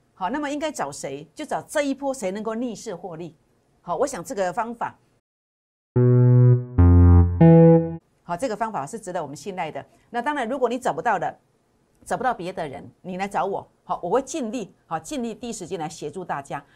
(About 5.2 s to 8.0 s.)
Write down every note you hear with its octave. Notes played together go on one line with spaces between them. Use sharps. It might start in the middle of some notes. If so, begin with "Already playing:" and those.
B2
F2
E3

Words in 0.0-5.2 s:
好，那么应该找谁？就找这一波谁能够逆势获利。好，我想这个方法，